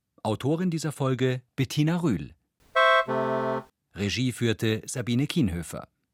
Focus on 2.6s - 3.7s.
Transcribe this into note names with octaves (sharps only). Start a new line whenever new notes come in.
C5 E5 C#6
C3 A3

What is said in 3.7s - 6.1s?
Regie führte Sabine Kienhöfer.